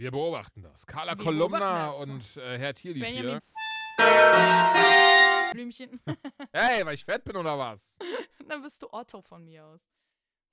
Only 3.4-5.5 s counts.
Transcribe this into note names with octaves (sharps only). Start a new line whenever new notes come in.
A5
B2 A3 A#4 G6
F3 F#4 E5 A#5
F4 G4 F5 F#5 A#6